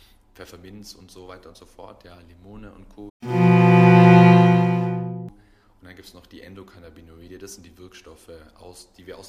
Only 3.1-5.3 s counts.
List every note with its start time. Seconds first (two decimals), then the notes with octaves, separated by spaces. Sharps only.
3.27 B2 F3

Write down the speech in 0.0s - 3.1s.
Pfefferminz und so weiter und so fort, ja, Limone und Co.